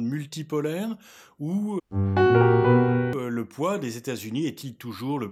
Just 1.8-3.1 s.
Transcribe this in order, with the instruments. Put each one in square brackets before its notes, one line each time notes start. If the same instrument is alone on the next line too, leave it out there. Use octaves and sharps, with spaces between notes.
[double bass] G2
[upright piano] F#4
[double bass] A#2
[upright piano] A#4
G4
[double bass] B2 [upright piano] B4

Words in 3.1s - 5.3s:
le poids des États-Unis est-il toujours le